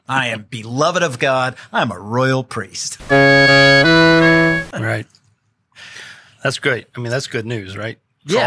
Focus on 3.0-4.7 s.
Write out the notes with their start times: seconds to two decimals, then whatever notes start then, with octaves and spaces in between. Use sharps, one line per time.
3.11 C#3 C#5
3.48 C#3
3.84 E3 B4
4.21 C#5